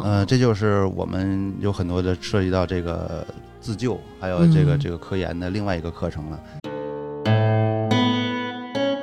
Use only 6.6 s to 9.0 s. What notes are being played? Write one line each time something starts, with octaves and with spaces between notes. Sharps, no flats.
D2
A2
B3
C#4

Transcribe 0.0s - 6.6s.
呃，这就是我们有很多的涉及到这个自救，还有这个这个科研的另外一个课程了。